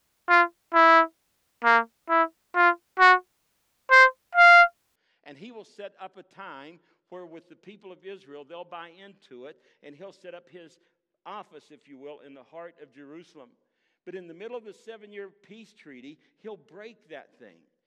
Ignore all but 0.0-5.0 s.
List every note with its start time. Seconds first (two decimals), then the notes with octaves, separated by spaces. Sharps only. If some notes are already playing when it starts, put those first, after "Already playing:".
0.29 F4
0.74 E4
1.64 A#3
2.09 E4
2.56 F4
3.00 F#4
3.91 C5
4.35 F5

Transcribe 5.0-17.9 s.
And he will set up a time where, with the people of Israel, they'll buy into it, and he'll set up his office, if you will, in the heart of Jerusalem. But in the middle of the seven year peace treaty, he'll break that thing.